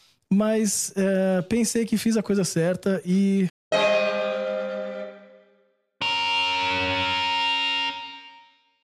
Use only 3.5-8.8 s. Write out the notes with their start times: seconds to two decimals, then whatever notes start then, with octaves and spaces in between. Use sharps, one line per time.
3.72 G3 C4 D#5
6.01 C#4 A#4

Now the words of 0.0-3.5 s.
Mas é, pensei que fiz a coisa certa e